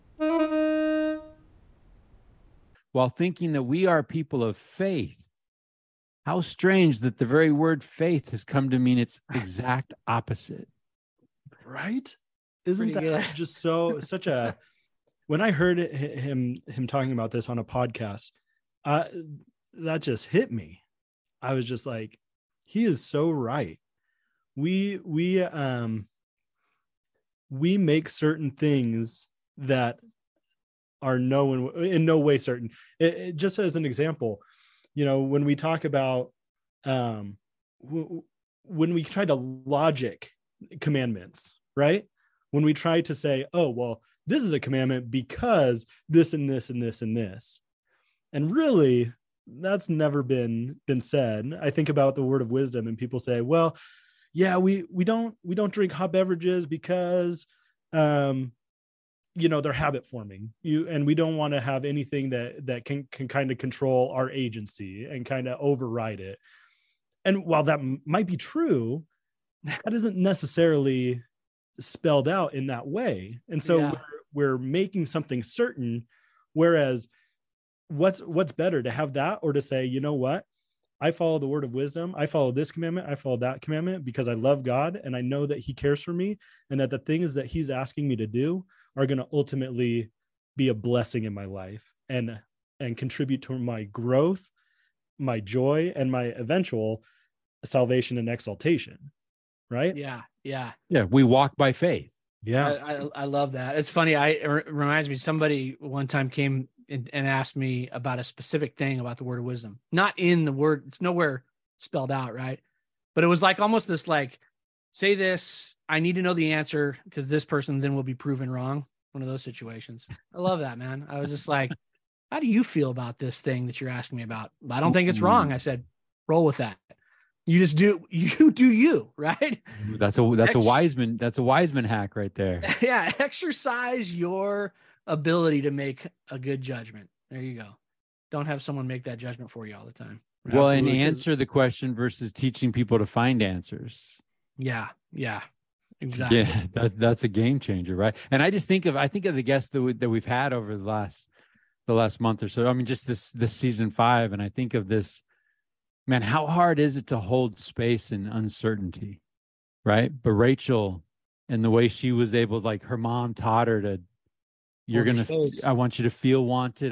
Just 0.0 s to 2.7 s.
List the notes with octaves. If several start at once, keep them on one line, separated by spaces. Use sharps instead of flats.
D#4
E4
D#4
D#4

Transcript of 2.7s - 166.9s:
while thinking that we are people of faith. How strange that the very word faith has come to mean its exact opposite. Right? Isn't Pretty that good. just so such a when I heard him him talking about this on a podcast, uh, that just hit me. I was just like, he is so right. We we um we make certain things that are no in, in no way certain. It, it, just as an example, you know, when we talk about um, w- when we try to logic commandments, right? When we try to say, oh, well, this is a commandment because this and this and this and this. And really, that's never been been said. I think about the word of wisdom and people say, well, yeah, we we don't we don't drink hot beverages because um you know they're habit forming you and we don't want to have anything that that can can kind of control our agency and kind of override it and while that m- might be true that isn't necessarily spelled out in that way and so yeah. we're, we're making something certain whereas what's what's better to have that or to say you know what I follow the word of wisdom. I follow this commandment. I follow that commandment because I love God and I know that He cares for me and that the things that He's asking me to do are going to ultimately be a blessing in my life and and contribute to my growth, my joy, and my eventual salvation and exaltation. Right? Yeah, yeah, yeah. We walk by faith. Yeah, I, I, I love that. It's funny. I it reminds me. Somebody one time came and, and asked me about a specific thing about the word of wisdom. Not in the word. It's nowhere spelled out, right? But it was like almost this like say this I need to know the answer because this person then will be proven wrong. One of those situations. I love that, man. I was just like, how do you feel about this thing that you're asking me about? I don't think it's wrong. Mm-hmm. I said, roll with that. You just do you do you, right? Mm-hmm. That's a that's Ex- a Wiseman that's a Wiseman hack right there. yeah, exercise your ability to make a good judgment. There you go. Don't have someone make that judgment for you all the time. Well, Absolutely. and answer the question versus teaching people to find answers. Yeah, yeah. Exactly. Yeah, that, that's a game changer, right? And I just think of I think of the guests that we, that we've had over the last the last month or so. I mean, just this this season five, and I think of this, man, how hard is it to hold space in uncertainty, right? But Rachel and the way she was able, like her mom taught her to, you're Hold gonna, your. I want you to feel wanted.